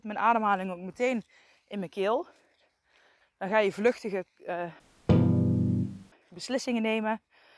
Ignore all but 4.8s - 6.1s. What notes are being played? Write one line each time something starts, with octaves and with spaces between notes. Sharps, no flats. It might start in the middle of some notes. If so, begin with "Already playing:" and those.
G2 B2 E3 F3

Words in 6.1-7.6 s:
beslissingen nemen.